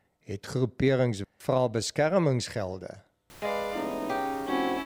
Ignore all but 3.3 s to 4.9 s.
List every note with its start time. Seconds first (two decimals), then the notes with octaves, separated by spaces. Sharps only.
3.42 G#3 B4 D5 F5
3.75 F1 B3 C#4 D#4 E4
4.10 C#3 G4
4.48 F1 C4 C#4 E4 F#4